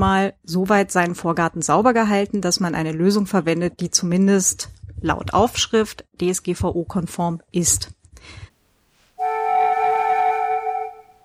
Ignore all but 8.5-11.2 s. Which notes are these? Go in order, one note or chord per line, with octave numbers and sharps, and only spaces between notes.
A4 F#5 G5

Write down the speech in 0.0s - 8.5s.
mal soweit seinen Vorgarten sauber gehalten, dass man eine Lösung verwendet, die zumindest laut Aufschrift DSGVO-konform ist.